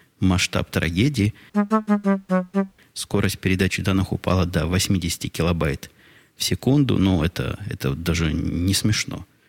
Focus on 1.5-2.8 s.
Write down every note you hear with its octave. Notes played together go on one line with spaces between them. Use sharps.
G#3
A3
G#3
G3
F#3
G3